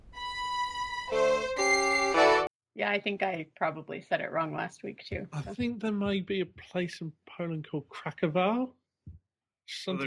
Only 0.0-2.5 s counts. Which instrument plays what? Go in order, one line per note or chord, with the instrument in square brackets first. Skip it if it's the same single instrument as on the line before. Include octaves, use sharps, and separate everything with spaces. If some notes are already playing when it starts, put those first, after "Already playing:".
[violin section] B5
[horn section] D3 A3 [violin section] C5
[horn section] C#4 G4 [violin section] C7
[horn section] E3 [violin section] F#4 A4 D5